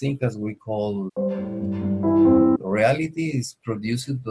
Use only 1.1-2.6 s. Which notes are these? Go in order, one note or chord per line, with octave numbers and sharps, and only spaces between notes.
G3 C5
A2
G2
G2
E3 E4
E2 C4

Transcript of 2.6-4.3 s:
reality is produced